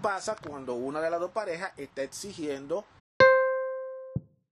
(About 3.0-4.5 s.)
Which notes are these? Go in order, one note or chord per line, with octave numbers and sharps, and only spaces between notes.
C5